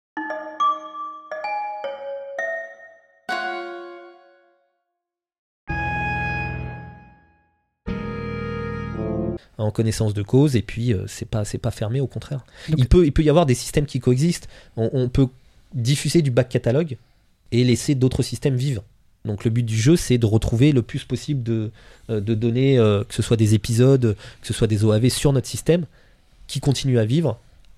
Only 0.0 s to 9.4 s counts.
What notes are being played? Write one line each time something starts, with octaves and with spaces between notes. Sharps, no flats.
D#4
D#5
D6
D#5
G#5
C#5
E5
F4 C#5 F#5
B1 E2 E3 G#5
D#1 F#3 G#3 B3 G#4 A#4
A2 F3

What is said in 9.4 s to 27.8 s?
en connaissance de cause. Et puis, c'est pas, c'est pas fermé, au contraire. Donc- il peut, il peut y avoir des systèmes qui coexistent. On, on peut diffuser du back catalogue et laisser d'autres systèmes vivre. Donc le but du jeu, c'est de retrouver le plus possible de, de données, que ce soit des épisodes, que ce soit des OAV sur notre système, qui continuent à vivre,